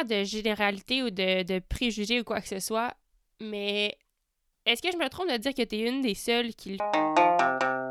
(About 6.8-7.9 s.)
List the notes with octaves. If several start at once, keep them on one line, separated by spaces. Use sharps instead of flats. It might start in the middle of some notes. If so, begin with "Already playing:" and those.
Already playing: G#3
D#3
F3
C3
C3